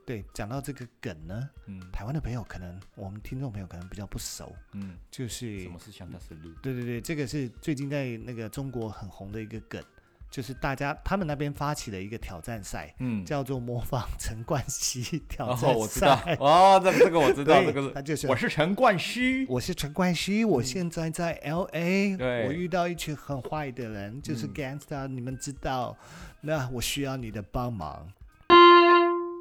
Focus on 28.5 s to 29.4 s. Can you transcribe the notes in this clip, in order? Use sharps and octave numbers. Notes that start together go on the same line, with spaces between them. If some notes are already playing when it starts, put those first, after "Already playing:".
Already playing: F4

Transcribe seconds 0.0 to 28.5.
对，讲到这个梗呢，嗯，台湾的朋友可能我们听众朋友可能比较不熟，嗯，就是什么是向他 salute？对对对，这个是最近在那个中国很红的一个梗。就是大家他们那边发起了一个挑战赛，嗯，叫做模仿陈冠希挑战赛。哦，我知道，哦，这个这个我知道，这个他就是我是陈冠希，我是陈冠希，我现在在 L A，对。我遇到一群很坏的人，就是 gangster，你们知道，那我需要你的帮忙，